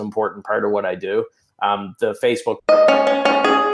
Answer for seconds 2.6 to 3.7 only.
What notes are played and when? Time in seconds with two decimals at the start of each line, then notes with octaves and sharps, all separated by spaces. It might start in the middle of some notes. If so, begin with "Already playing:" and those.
2.69 D#5
2.88 C#4
3.07 C#4
3.25 C#4
3.44 G#4